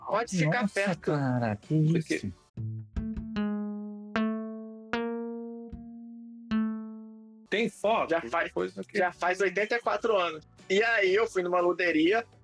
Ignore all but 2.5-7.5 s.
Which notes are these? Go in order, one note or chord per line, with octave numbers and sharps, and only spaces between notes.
A2
A3
A3
G#3
A3
A#3
A#3
A3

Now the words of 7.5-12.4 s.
Tem foto? Já faz, já faz 84 anos. E aí eu fui numa luderia